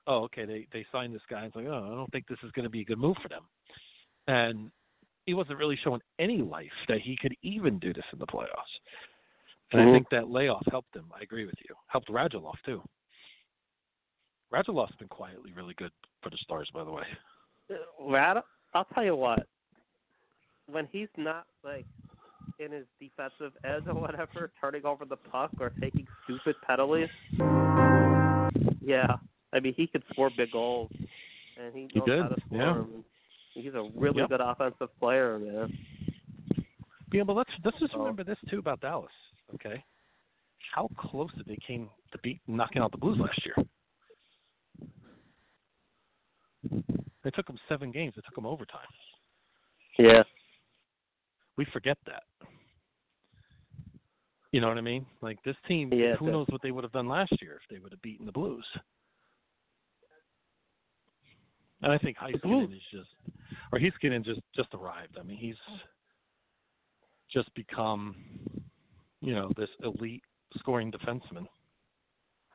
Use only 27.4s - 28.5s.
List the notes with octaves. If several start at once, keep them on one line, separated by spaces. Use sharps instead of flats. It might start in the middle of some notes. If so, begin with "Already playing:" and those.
Already playing: G2 D#3 C4 C5
G2 D#3 C4 C5